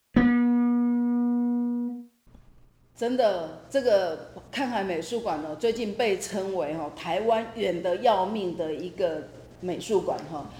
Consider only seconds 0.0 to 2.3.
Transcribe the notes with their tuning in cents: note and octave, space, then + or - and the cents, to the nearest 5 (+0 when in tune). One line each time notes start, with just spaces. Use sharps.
B3 -40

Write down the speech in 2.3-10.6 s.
真的，这个看海美术馆呢，最近被称为哈台湾远得要命的一个美术馆哈。